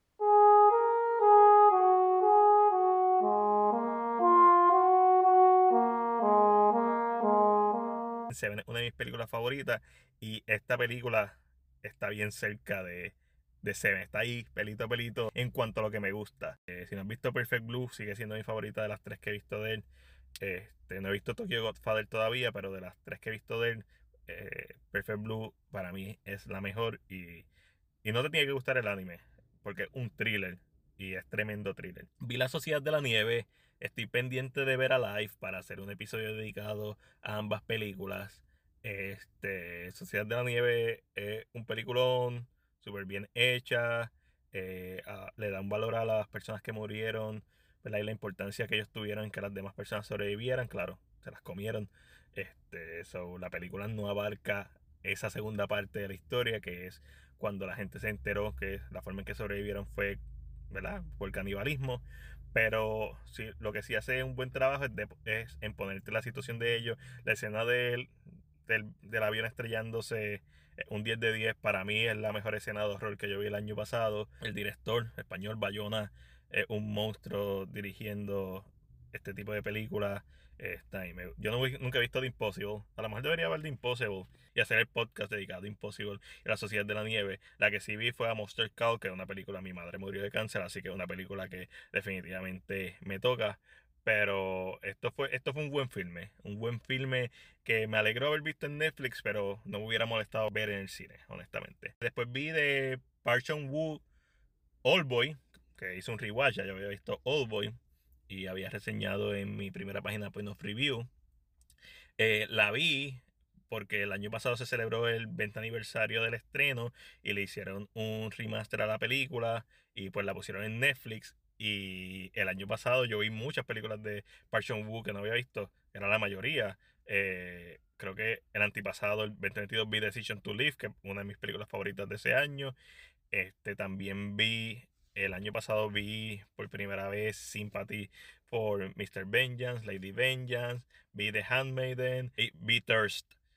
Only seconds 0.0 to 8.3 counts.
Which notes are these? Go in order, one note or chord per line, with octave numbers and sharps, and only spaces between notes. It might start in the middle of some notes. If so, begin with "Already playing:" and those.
G#4
A#4
G#4
F#4
G#4
F#4
G#3
A#3
F4
F#4
F#4
A#3
G#3
A#3
G#3
A#3